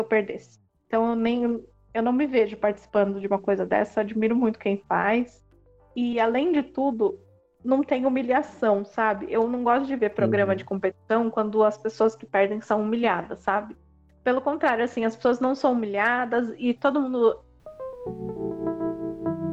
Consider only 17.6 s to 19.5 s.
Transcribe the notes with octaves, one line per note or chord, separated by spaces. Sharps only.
D#5
C5
B4
C2 C3 F#3 A3 F#4 A4
A4
E4 G4
E4
E4
E4
F#2 D#3 F#3 E4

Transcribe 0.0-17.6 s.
perdesse. Então eu nem eu não me vejo participando de uma coisa dessa, admiro muito quem faz. E além de tudo, não tem humilhação, sabe? Eu não gosto de ver programa Uhum. de competição quando as pessoas que perdem são humilhadas, sabe? Pelo contrário, assim, as pessoas não são humilhadas e todo mundo